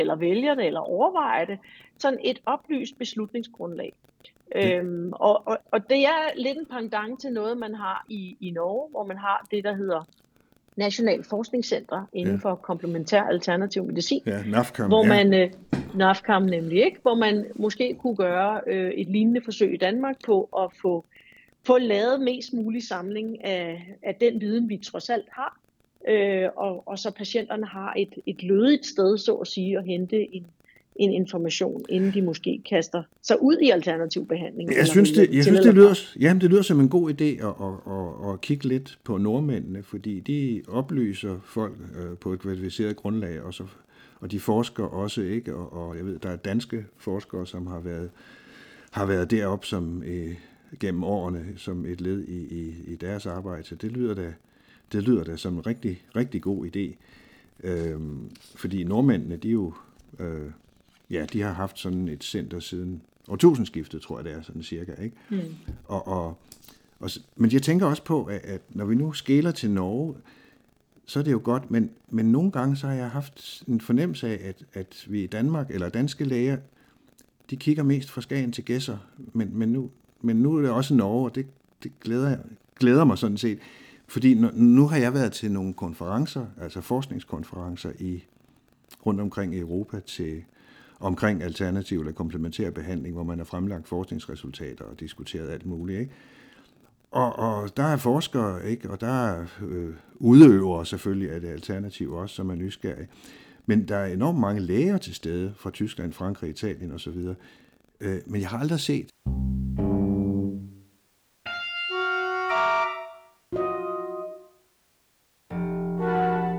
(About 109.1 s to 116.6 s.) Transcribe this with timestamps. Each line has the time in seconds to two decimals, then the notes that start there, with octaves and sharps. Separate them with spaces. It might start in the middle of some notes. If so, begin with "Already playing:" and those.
109.26 C2
109.78 G2 G#3
111.47 F5
111.90 F#4
112.50 E5 A#5 D6
113.53 F4 F#4 D#5
115.50 F1
115.99 F#4 A#4 F#5 A5 B5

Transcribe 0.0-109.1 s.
eller vælger det, eller overvejer det, sådan et oplyst beslutningsgrundlag. Øhm, og, og, og det er lidt en pendant til noget, man har i, i Norge, hvor man har det, der hedder National Forskningscenter inden ja. for komplementær alternativ medicin. Ja, NAFCAM. Hvor man, ja. øh, NAFCAM nemlig ikke, hvor man måske kunne gøre øh, et lignende forsøg i Danmark på at få, få lavet mest mulig samling af, af den viden, vi trods alt har, øh, og, og så patienterne har et, et lødigt sted, så at sige, at hente en, en information, inden de måske kaster sig ud i alternativ behandling. Jeg synes, det, jeg synes, det, lyder, jamen, det lyder som en god idé at, at, at, at kigge lidt på nordmændene, fordi de oplyser folk øh, på et kvalificeret grundlag, og, så, og de forsker også, ikke? Og, og jeg ved, der er danske forskere, som har været, har været deroppe som, øh, gennem årene som et led i, i, i deres arbejde, så det lyder da, det lyder da som en rigtig, rigtig god idé. Øh, fordi nordmændene, de er jo... Øh, ja, de har haft sådan et center siden årtusindskiftet, tror jeg det er, sådan cirka. Ikke? Mm. Og, og, og, men jeg tænker også på, at, at når vi nu skæler til Norge, så er det jo godt, men, men nogle gange så har jeg haft en fornemmelse af, at, at vi i Danmark, eller danske læger, de kigger mest fra Skagen til Gæsser, men, men, nu, men nu er det også Norge, og det, det glæder, glæder mig sådan set. Fordi nu, nu har jeg været til nogle konferencer, altså forskningskonferencer i rundt omkring i Europa til omkring alternativ eller komplementær behandling, hvor man har fremlagt forskningsresultater og diskuteret alt muligt. Ikke? Og, og der er forskere, ikke? og der er øh, udøvere selvfølgelig af det alternativ også, som er nysgerrige. Men der er enormt mange læger til stede fra Tyskland, Frankrig, Italien osv. Øh, men jeg har aldrig set